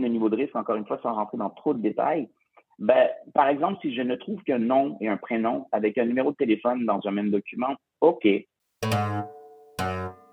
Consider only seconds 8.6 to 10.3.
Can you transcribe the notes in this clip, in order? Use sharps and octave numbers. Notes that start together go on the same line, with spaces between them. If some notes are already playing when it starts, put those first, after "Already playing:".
A2
G#2
F#2